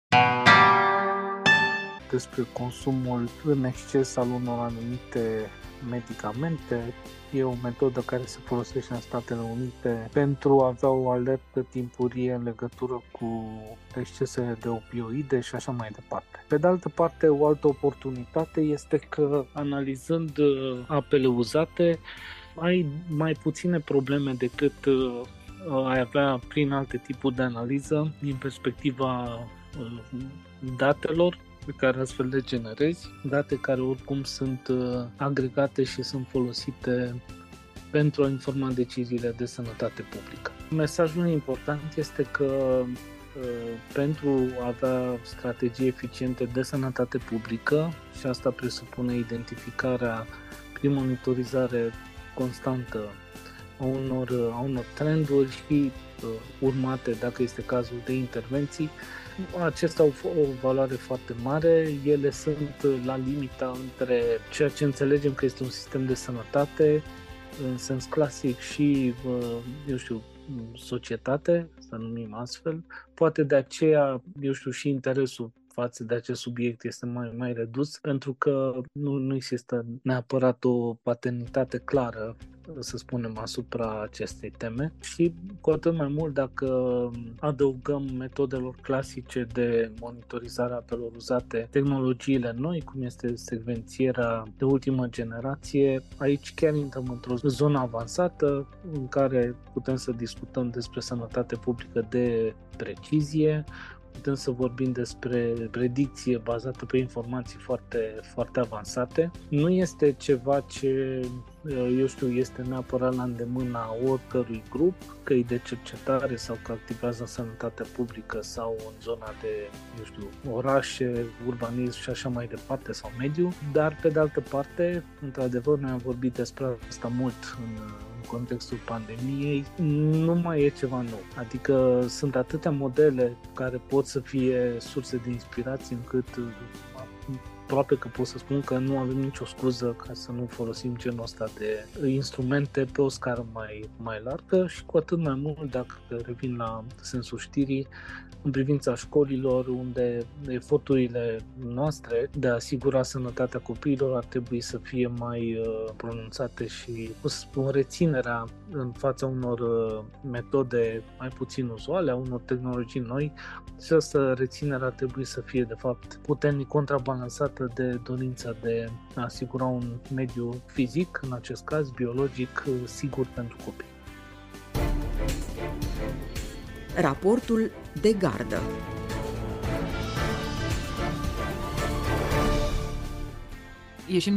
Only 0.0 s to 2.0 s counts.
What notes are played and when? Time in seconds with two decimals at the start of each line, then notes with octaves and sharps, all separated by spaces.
0.12 B2
0.46 G3 A#3
1.46 A5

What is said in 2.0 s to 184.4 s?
despre consumul în exces al unor anumite medicamente. E o metodă care se folosește în Statele Unite pentru a avea o alertă timpurie în legătură cu excesele de opioide și așa mai departe. Pe de altă parte, o altă oportunitate este că analizând uh, apele uzate, ai mai puține probleme decât uh, ai avea prin alte tipuri de analiză din perspectiva uh, datelor pe care astfel le generezi, date care oricum sunt uh, agregate și sunt folosite pentru a informa deciziile de sănătate publică. Mesajul important este că pentru a avea strategii eficiente de sănătate publică și asta presupune identificarea prin monitorizare constantă a unor, a unor trenduri și uh, urmate, dacă este cazul, de intervenții. Acestea au o valoare foarte mare, ele sunt la limita între ceea ce înțelegem că este un sistem de sănătate, în sens clasic, și, uh, eu știu, societate, să numim astfel. Poate de aceea, eu știu, și interesul față de acest subiect este mai, mai redus, pentru că nu, nu există neapărat o paternitate clară să spunem, asupra acestei teme. Și cu atât mai mult dacă adăugăm metodelor clasice de monitorizare a apelor uzate tehnologiile noi, cum este secvențierea de ultimă generație, aici chiar intrăm într-o zonă avansată în care putem să discutăm despre sănătate publică de precizie, putem să vorbim despre predicție bazată pe informații foarte, foarte avansate. Nu este ceva ce, eu știu, este neapărat la îndemâna oricărui grup, că e de cercetare sau că activează în sănătatea publică sau în zona de, eu știu, orașe, urbanism și așa mai departe sau mediu, dar pe de altă parte, într-adevăr, noi am vorbit despre asta mult în contextul pandemiei, nu mai e ceva nou. Adică sunt atâtea modele care pot să fie surse de inspirație încât aproape că pot să spun că nu avem nicio scuză ca să nu folosim genul ăsta de instrumente pe o scară mai, mai largă și cu atât mai mult dacă revin la sensul știrii, în privința școlilor, unde eforturile noastre de a asigura sănătatea copiilor ar trebui să fie mai uh, pronunțate și, cum să spun, reținerea în fața unor uh, metode mai puțin uzuale, a unor tehnologii noi, și această reținere ar trebui să fie, de fapt, puternic contrabalansată de dorința de a asigura un mediu fizic, în acest caz biologic, uh, sigur pentru copii. Raportul de gardă. Ieșim